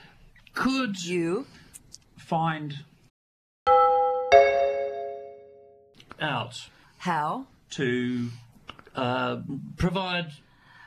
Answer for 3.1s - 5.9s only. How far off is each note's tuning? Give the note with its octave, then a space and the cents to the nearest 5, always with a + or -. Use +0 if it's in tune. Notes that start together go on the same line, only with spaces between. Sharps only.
B4 +35 G#5 -40 E6 +0
G#4 +0 C#5 +0 F5 -30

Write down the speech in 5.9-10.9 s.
out how, to uh, provide